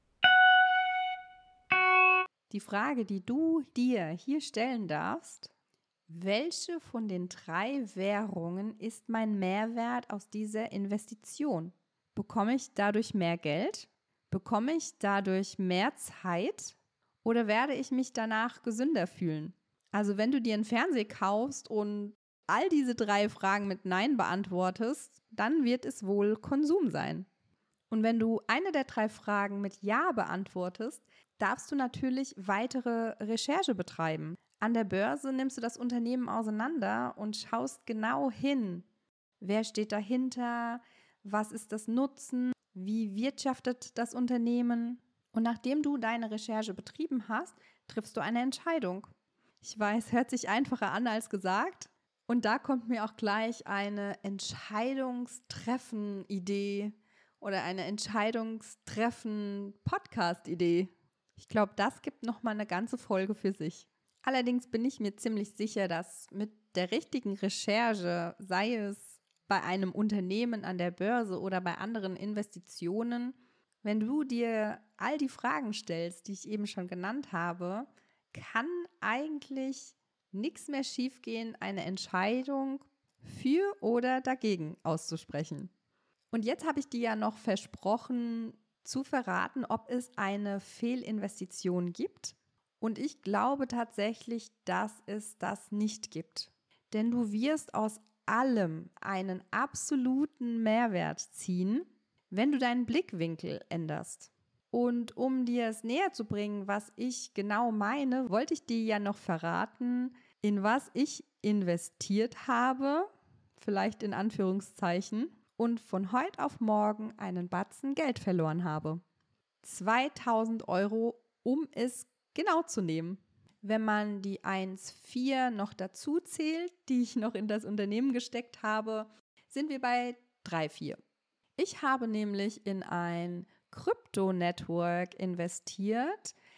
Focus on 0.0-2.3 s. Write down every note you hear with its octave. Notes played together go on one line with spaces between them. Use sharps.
F#5
F#4